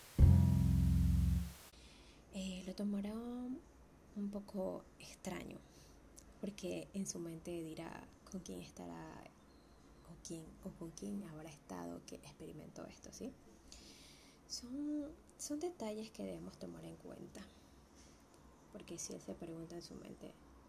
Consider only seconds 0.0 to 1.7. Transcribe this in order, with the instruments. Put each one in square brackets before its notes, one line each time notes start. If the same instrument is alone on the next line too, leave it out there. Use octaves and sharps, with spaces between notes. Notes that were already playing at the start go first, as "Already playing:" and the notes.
[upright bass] C2 F2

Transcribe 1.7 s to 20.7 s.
eh, lo tomará un poco extraño, porque en su mente dirá con quién estará o quién o con quién habrá estado que experimentó esto, ¿sí? Son, son detalles que debemos tomar en cuenta, porque si él se pregunta en su mente